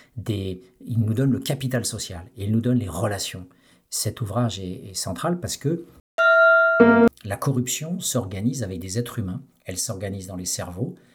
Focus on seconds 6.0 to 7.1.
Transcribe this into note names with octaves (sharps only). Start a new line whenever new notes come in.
E5 F6
A#3